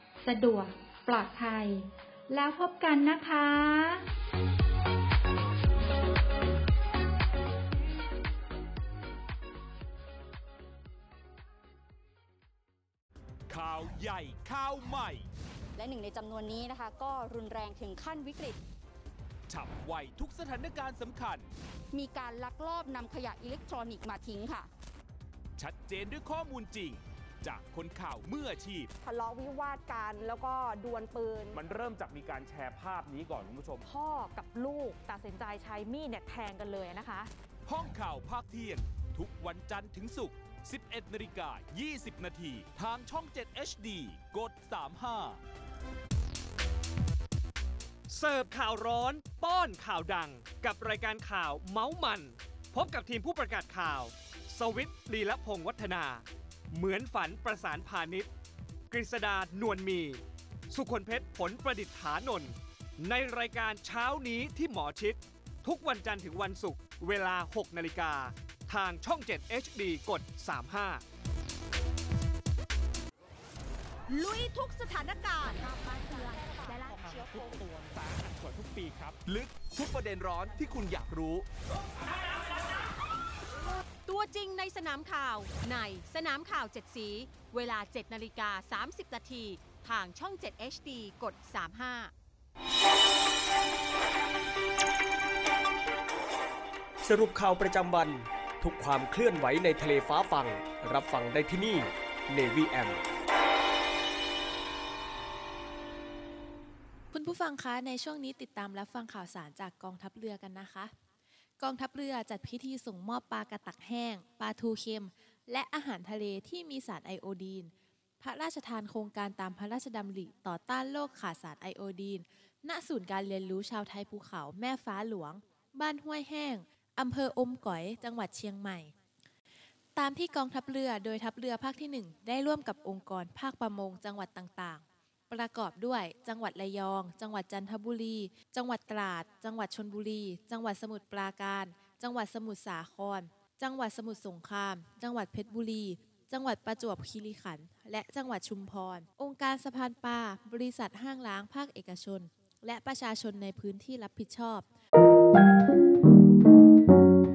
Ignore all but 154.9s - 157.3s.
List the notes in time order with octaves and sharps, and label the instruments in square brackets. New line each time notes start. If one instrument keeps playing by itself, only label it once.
[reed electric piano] E3 F4 A#4 D#5
G3 F5 G5 G#6
C#4 F4
D#3 G3 A#3
A3 D#4
F#2 F#3 C#4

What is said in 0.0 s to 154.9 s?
สะดวกปลอดภัยแล้วพบกันนะคะข่าวใหญ่ข่าวใหม่และหนึ่งในจำนวนนี้นะคะ ก็รุนแรงถึงขั้นวิกฤตฉับไวทุกสถานการณ์สำคัญมีการลักลอบนำขยะอิเล็กทรอนิกส์มาทิ้งค่ะชัดเจนด้วยข้อมูลจริงจากคนข่าวมืออาชีพ ทะเลาะวิวาทกันแล้วก็ดวลปืน มันเริ่มจากมีการแชร์ภาพนี้ก่อนคุณผู้ชม พ่อกับลูกตัดสินใจใช้มีดเนี่ยแทงกันเลยนะคะห้องข่าวภาคเที่ยงทุกวันจันทร์ถึงศุกร์ 11นาฬิกา 20 นาทีทางช่อง 7 HD กด 35 เสิร์ฟข่าวร้อน ป้อนข่าวดังกับรายการข่าวเมาส์มันพบกับทีมผู้ประกาศข่าวสวิตลีละพงษ์วัฒนาเหมือนฝันประสานพาณิชย์กฤษดานวลมีสุคนเพชรผลประดิษฐานนท์ในรายการเช้านี้ที่หมอชิด ทุกวันจันทร์ถึงวันศุกร์เวลา 6 นาฬิกา ทางช่อง 7 HD กด 35 ลุยทุกสถานการณ์ ทุกตัวสาหัสกว่าทุกปีครับลึกทุกประเด็นร้อนที่คุณอยากรู้ตัวจริงในสนามข่าวใน สนามข่าว 7 สี เวลา 7 นาฬิกา 30 นาที ทางช่อง 7 HD กด 35 สรุปข่าวประจำวันทุกความเคลื่อนไหวในทะเลฟ้าฟังรับฟังได้ที่นี่ Navy M คุณผู้ฟังคะ ในช่วงนี้ติดตามรับฟังข่าวสารจากกองทัพเรือกันนะคะกองทัพเรือจัดพิธีส่งมอบปลากระตักแห้ง ปลาทูเค็มและอาหารทะเลที่มีสารไอโอดีนพระราชทานโครงการตามพระราชดำริต่อต้านโรคขาดสารไอโอดีนณ ศูนย์การเรียนรู้ชาวไทยภูเขาแม่ฟ้าหลวงบ้านห้วยแห้งอำเภออมก๋อย จังหวัดเชียงใหม่ ตามที่กองทัพเรือโดยทัพเรือภาคที่ 1 ได้ร่วมกับองค์กรภาคประมงจังหวัดต่าง ประกอบด้วย จังหวัดระยอง จังหวัดจันทบุรีจังหวัดตราด จังหวัดชนบุรี จังหวัดสมุทรปราการจังหวัดสมุทรสาครจังหวัดสมุทรสงคราม จังหวัดเพชรบุรีจังหวัดประจวบคีรีขันธ์และจังหวัดชุมพร องค์การสะพานปลาบริษัทห้างล้างภาคเอกชนและประชาชนในพื้นที่รับผิดชอบ